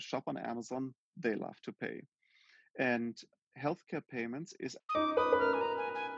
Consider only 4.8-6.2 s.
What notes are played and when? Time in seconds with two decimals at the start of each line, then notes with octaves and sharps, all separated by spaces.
4.89 D#6
4.95 D#4 D6
5.17 B4 D#6
5.32 B4
5.39 A#4 F6
5.54 G#5
5.61 A#5
5.77 G#5
5.95 G#5